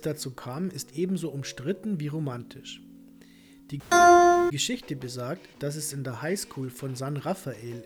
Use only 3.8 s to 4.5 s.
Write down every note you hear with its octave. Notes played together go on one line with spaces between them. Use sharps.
F4